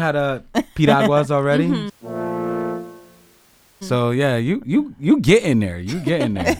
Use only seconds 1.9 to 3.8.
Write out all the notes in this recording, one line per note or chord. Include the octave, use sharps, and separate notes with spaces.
A#2 F3 A3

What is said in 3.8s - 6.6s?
So yeah, you you you get in there. You get in there.